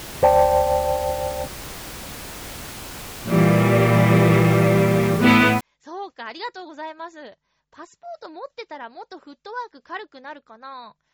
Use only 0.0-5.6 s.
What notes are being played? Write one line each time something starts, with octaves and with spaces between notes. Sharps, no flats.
D2 C5 D5 G5 A5
A#2 E3 G3
A2 B3 E4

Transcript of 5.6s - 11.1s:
そうか、ありがとうございます。パスポート持ってたらもっとフットワーク軽くなるかな